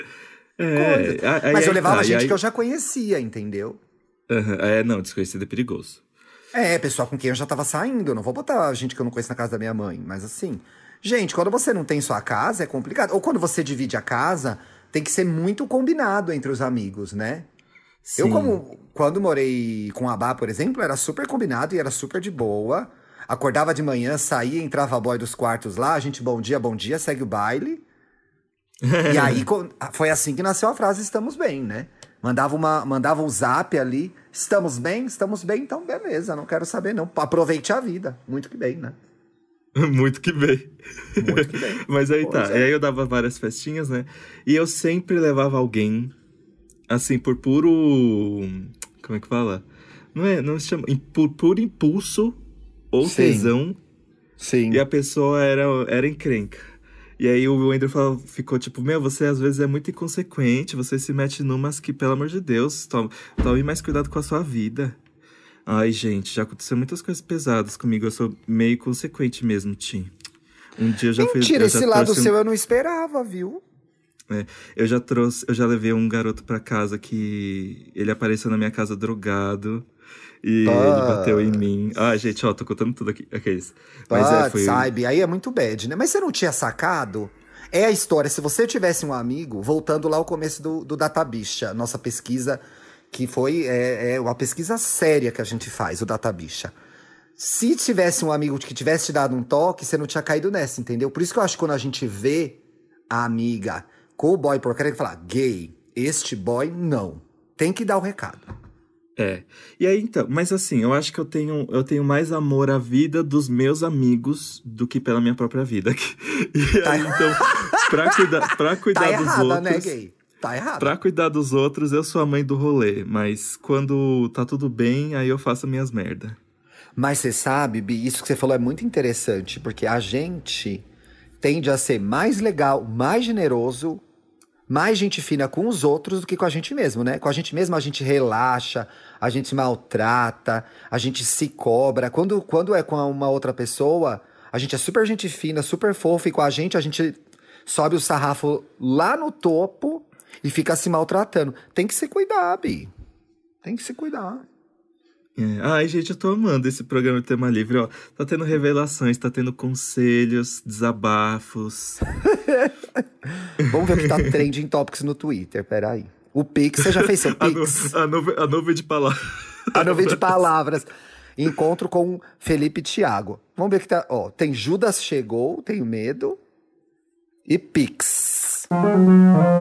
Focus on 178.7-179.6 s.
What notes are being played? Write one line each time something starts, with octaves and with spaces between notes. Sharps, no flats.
F3
G#3
F#3
F#3
D#3
F3